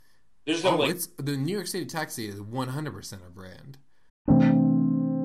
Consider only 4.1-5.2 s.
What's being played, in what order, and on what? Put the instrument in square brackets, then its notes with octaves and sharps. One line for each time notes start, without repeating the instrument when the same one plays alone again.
[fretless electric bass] C3 E3 A3 D4 [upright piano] C4